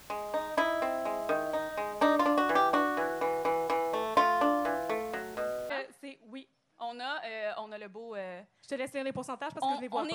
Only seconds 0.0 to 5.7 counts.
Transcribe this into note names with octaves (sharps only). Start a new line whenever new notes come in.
G#3
D#4
D#4 E4
C4
G#3
D#3
D#4
G#3
D4 D#4
F4
D4
F#4
E3
G4
D4 F#4
E3
E3
E3
E3
A3
A3 F4
D4
E3
A3
F#3
B2